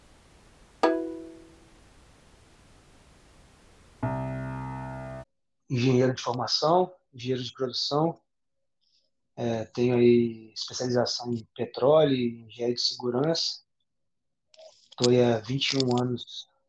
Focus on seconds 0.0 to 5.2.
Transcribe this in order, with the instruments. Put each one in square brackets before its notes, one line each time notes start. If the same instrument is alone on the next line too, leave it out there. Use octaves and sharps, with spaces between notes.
[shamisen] E4 F#4 B4
[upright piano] C2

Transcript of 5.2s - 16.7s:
engenheiro de formação, engenheiro de produção. É, tenho aí especialização em petróleo e engenharia de segurança. Estou há 21 anos